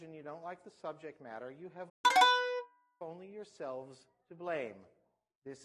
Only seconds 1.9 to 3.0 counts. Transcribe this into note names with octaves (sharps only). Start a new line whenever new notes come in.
B4
C5
F#4
B4